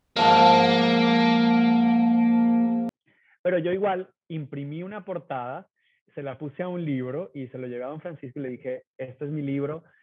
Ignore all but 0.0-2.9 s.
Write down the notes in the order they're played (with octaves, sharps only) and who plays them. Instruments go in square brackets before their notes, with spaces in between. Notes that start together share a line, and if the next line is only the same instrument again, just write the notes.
[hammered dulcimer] G#2 F3 F5 [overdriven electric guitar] A#3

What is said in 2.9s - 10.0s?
Pero yo igual imprimí una portada, se la puse a un libro y se lo llevé a don Francisco y le dije, este es mi libro